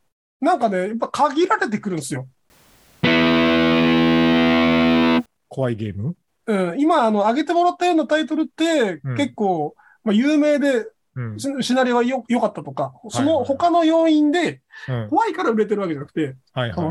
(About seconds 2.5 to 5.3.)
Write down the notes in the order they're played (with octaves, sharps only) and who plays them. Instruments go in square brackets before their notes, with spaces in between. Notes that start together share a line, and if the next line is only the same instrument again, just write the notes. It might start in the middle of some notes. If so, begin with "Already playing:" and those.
[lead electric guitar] B3 E4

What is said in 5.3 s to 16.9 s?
怖いゲーム？うん。今、あの、上げてもらったようなタイトルって、うん結構、まあ、有名で、うん。シシナリオがよ良かったとか、その他の要因で、うん。怖いから売れてるわけじゃなくて、はいはいあの。